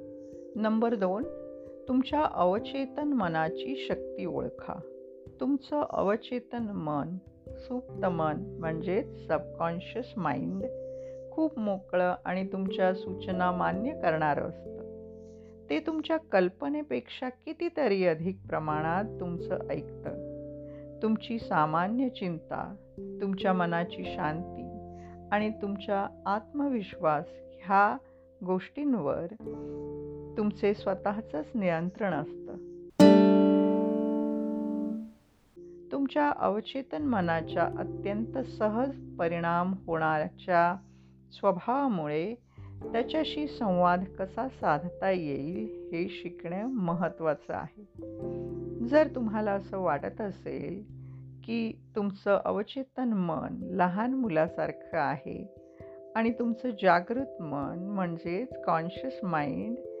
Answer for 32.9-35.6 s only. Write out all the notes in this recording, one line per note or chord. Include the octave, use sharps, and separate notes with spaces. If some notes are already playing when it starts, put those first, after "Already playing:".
G3 A3 D4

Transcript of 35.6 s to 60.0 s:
तुमच्या अवचेतन मनाच्या अत्यंत सहज परिणाम होणाऱ्याच्या स्वभावामुळे त्याच्याशी संवाद कसा साधता येईल हे शिकणं महत्त्वाचं आहे. जर तुम्हाला असं वाटत असेल की तुमचं अवचेतन मन लहान मुलासारखं आहे आणि तुमचं जागृत मन म्हणजेच कॉन्शियस माइंड